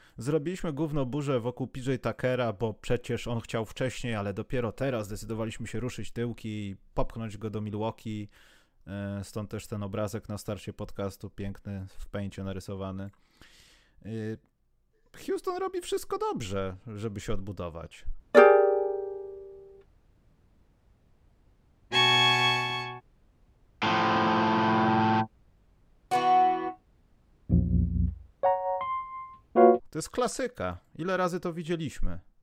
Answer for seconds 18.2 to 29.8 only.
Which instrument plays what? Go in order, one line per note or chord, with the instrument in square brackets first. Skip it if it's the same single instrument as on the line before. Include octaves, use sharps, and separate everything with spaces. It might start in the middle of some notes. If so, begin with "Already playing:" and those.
[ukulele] G4 G#4 A#4 D5
[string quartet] B2 F#4 G#5 A5 C#6
[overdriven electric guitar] A2 F3
[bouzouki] E3 B3 F#4
[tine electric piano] A#1 E2
C#5 F#5 A#5
C6
A#3 F4 F#4 B4 C#5 F5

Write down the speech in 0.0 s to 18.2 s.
Zrobiliśmy gówno burzę wokół PJ Tuckera, bo przecież on chciał wcześniej, ale dopiero teraz zdecydowaliśmy się ruszyć tyłki i popchnąć go do Milwaukee. E, stąd też ten obrazek na starcie podcastu, piękny, w pęcie narysowany. E, Houston robi wszystko dobrze, żeby się odbudować.